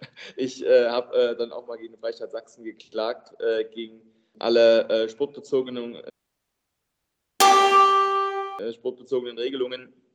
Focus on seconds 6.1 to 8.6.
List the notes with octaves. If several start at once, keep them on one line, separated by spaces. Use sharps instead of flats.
G4 D6